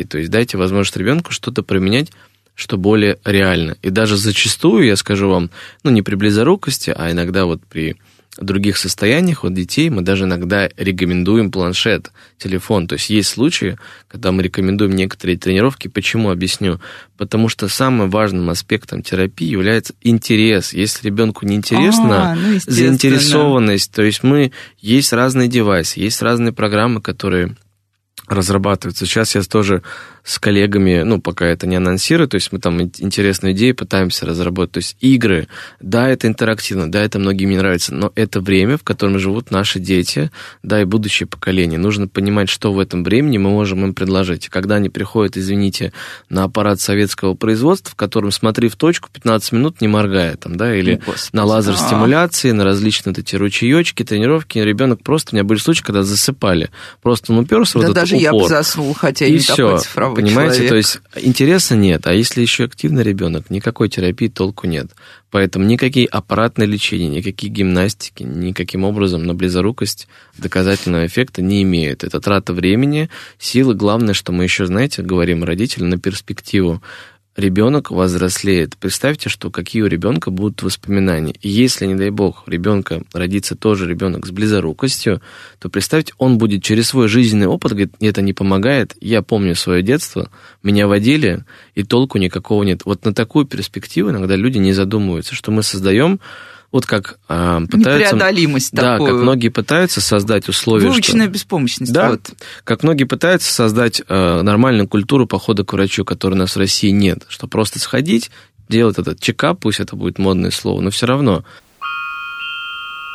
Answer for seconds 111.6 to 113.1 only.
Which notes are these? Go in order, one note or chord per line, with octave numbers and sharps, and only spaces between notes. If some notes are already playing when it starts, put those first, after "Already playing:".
C#6 D#6 F6 D#7
E7 F7 G7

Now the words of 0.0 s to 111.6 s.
То есть дайте возможность ребенку что-то применять, что более реально. И даже зачастую, я скажу вам, ну не при близорукости, а иногда вот при других состояниях у детей мы даже иногда рекомендуем планшет, телефон. То есть есть случаи, когда мы рекомендуем некоторые тренировки. Почему? Объясню. Потому что самым важным аспектом терапии является интерес. Если ребенку не интересно, А, ну, заинтересованность, то есть мы есть разные девайсы, есть разные программы, которые разрабатываются. Сейчас я тоже с коллегами, ну, пока это не анонсирую, то есть мы там ин- интересные идеи пытаемся разработать. То есть игры, да, это интерактивно, да, это многим не нравится, но это время, в котором живут наши дети, да, и будущее поколение. Нужно понимать, что в этом времени мы можем им предложить. Когда они приходят, извините, на аппарат советского производства, в котором смотри в точку 15 минут, не моргая там, да, или Господи. на лазер стимуляции, на различные вот эти ручеечки, тренировки, ребенок просто, у меня были случаи, когда засыпали. Просто он уперся Да этот даже я бы заснул, хотя И не все, такой цифровой понимаете, человек. то есть интереса нет, а если еще активный ребенок, никакой терапии толку нет. Поэтому никакие аппаратные лечения, никакие гимнастики, никаким образом на близорукость доказательного эффекта не имеют. Это трата времени, силы. Главное, что мы еще, знаете, говорим родителям на перспективу. Ребенок возрослеет. Представьте, что какие у ребенка будут воспоминания. И если, не дай бог, ребенка родится тоже ребенок с близорукостью, то представьте, он будет через свой жизненный опыт, говорит, это не помогает, я помню свое детство, меня водили, и толку никакого нет. Вот на такую перспективу иногда люди не задумываются, что мы создаем, вот как а, пытаются... Непреодолимость Да, такую. как многие пытаются создать условия, что... Выученная беспомощность. Да, Вот. как многие пытаются создать э, нормальную культуру похода к врачу, которой у нас в России нет. Что просто сходить, делать этот чекап, пусть это будет модное слово, но все равно